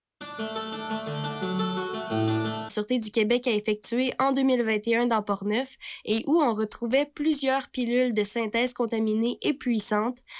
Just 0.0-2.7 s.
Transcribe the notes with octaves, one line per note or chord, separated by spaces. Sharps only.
D4
A3
A4
D4
A3
D3
D4
F#3
A4
F#4
A3
A2
D4
A3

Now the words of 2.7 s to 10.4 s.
Sûreté du Québec a effectuées en 2021 dans Portneuf et où on retrouvait plusieurs pilules de synthèse contaminées et puissantes.